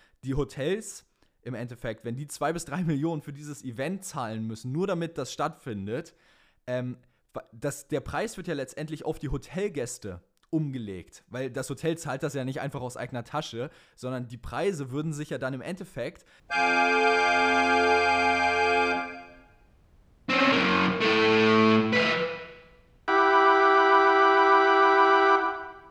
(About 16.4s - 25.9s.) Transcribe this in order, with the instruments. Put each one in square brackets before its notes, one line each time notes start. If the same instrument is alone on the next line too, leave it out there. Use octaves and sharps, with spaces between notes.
[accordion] F2 F5 G#5 D6 G6
[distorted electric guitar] C4 C#4
F#2 A#3
A2 A3
F3 B4
[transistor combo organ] E4 G4 F#5 B5 D6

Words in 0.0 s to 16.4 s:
die Hotels im Endeffekt, wenn die zwei bis drei Millionen für dieses Event zahlen müssen, nur damit das stattfindet, ähm, das, der Preis wird ja letztendlich auf die Hotelgäste umgelegt, weil das Hotel zahlt das ja nicht einfach aus eigener Tasche, sondern die Preise würden sich ja dann im Endeffekt